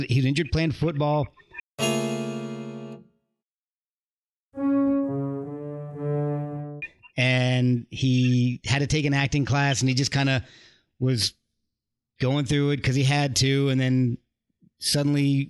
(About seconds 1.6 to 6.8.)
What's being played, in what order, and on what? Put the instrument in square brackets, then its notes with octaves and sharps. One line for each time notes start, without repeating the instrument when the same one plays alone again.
[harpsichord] C#3 A3 A#3 F4 F5 G#5
[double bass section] C#4
C#3
D3
D3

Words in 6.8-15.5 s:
and he had to take an acting class, and he just kind of was going through it because he had to, and then suddenly